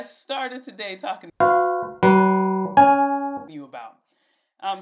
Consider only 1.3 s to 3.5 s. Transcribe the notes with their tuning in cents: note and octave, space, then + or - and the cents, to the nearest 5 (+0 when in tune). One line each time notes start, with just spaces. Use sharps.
F#4 -25 B4 +40 F5 -15
F#3 +45 B4 +0
C#4 +15 G#5 +0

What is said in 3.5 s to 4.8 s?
to you about. Um,